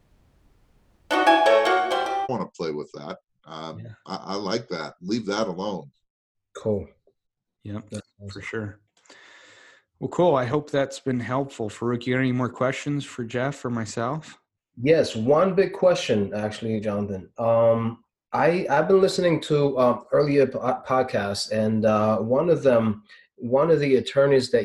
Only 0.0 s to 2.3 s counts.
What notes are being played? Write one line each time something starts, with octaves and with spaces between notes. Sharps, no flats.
D4 D#4 F#4
E4 G#5
A3 A4 A#4 C#5
A#3 F#4
G3 C5
G4